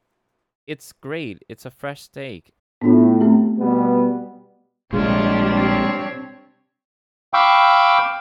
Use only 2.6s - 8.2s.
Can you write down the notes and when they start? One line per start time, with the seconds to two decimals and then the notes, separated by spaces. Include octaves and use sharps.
2.82 A2 B3 D4 F4
3.21 A3 C4 G4
3.57 B2 G3 B3
4.93 A#1 C3 G3 G#3 D4 F4 C#5 D#5
5.53 C4 C#5
7.34 F5 G5 B5 C#6 D6 E6